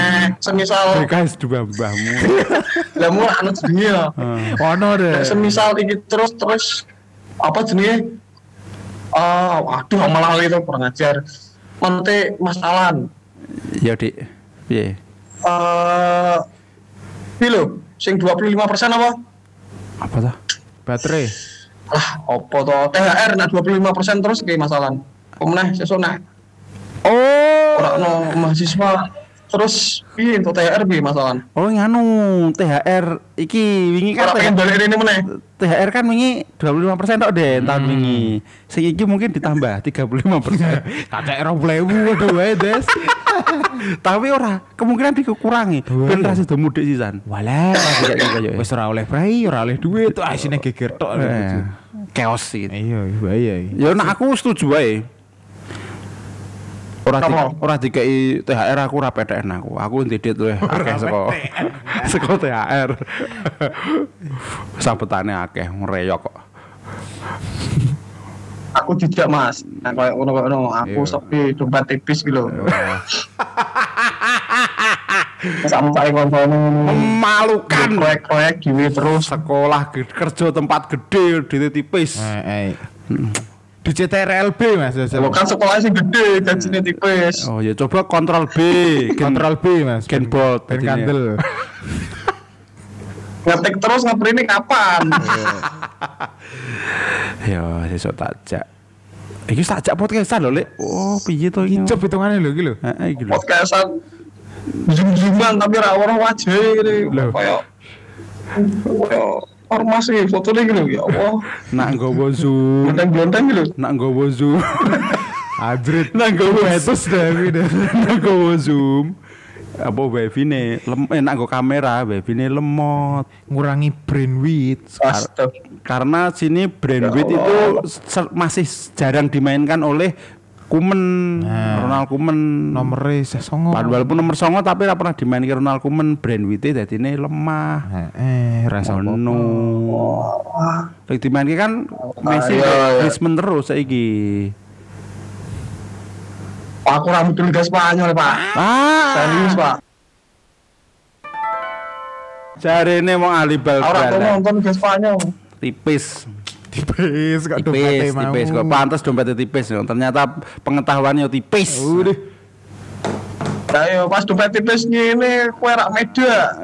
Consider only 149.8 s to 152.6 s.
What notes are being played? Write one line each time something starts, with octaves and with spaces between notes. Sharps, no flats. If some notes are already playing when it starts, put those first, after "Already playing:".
D5
A5
E5
C5
F#5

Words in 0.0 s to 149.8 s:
Eh, semisal BKS dua mbahmu. lah mu anu jenenge ya. ono deh. Semisal iki terus terus apa jenenge? Ah, waduh malah itu kurang ajar. Nanti Mas Alan. Ya, Dik. Piye? Eh, lho, sing 25% apa? Apa tuh? Baterai. Lah, apa toh? THR nak 25% terus kayak Mas Alan. Pemenang sesuk nak Oh. ora ono mahasiswa terus piye untuk THR piye Mas Alan? Oh, nganu THR iki wingi kan Ora pengen balik ini meneh. THR kan wingi 25% tok deh tahun wingi. Sing iki mungkin ditambah 35%. Kakek ero blewu waduh wae, Des. Tapi ora, kemungkinan dikurangi. Ben iya. ra sida mudik sisan. Walah, gitu, kayak. wis ora oleh prai, ora oleh duit, tuh asine geger tok. Eh, Chaos sih. Iya, bahaya. iki. Ya nak aku setuju wae. Ora di, ora dikei THR aku ora PTN aku. Aku ndedit luwih akeh saka saka THR. Sabetane akeh ngreyok kok. Aku tidak Mas. Nah, kayak ngono ngono aku Iya. sepi dompet tipis gitu. Sampai ngono Memalukan. proyek-proyek gini terus. Sekolah kerja tempat gede tipis. Eh, eh. Di CTRLB Mas. Lo kan sekolahnya sih gede, gajinya tipis. Oh ya coba kontrol B, Kontrol B Mas. Gen kandel. Ngetik terus nge-print kapan? Ya sesuk takjak. Iki takjak podcastan lho, Lek. Oh, piye to iki? Coba hitungannya lho iki lho. Heeh, iki lho. Podcastan zoom-zooman tapi ra ora wajah ini. Loh. Kayak kayak ormas sih fotonya gitu ya Allah. Nak nggowo Zoom, Blonteng-blonteng gitu. nak nggowo Zoom. Adrit. Nak dah kuwi dah. nak nggowo Zoom. Apa wifi ne lem eh, nak nggo kamera wifi ne lemot. Ngurangi brainwidth. Astaga. Karena sini Brandwidth Ya itu masih jarang dimainkan oleh Kumen, Nah. Ronald Kumen. Nomere sih songo. Padahal walaupun nomor songo tapi ora pernah dimainkan Ronald Kumen Brandwidth e dadine lemah. Eh, rasa Oh apa? no. Lagi dimainkan kan Messi iya, iya. Griezmann terus saiki. Aku rambut Liga Spanyol, Pak. Ah, Serius, Pak.